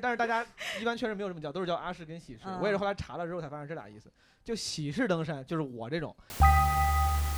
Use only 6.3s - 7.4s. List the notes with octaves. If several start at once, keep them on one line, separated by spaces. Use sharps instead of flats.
D2 G5 D#6 B6